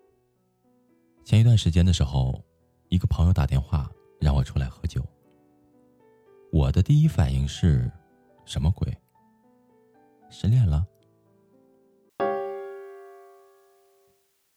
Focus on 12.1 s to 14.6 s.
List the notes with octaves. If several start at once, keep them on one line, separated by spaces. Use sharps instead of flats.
G4 C#5 F5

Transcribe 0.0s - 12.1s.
前一段时间的时候，一个朋友打电话让我出来喝酒。我的第一反应是，什么鬼？失恋了？